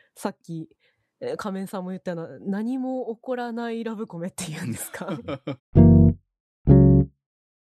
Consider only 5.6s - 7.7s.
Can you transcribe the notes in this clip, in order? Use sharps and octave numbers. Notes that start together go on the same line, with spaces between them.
F#1 F#2 E3 A#3
C#2 C#3 F#3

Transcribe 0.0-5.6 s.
さっき、仮面さんも言ったような、何も起こらないラブコメっていうんですか。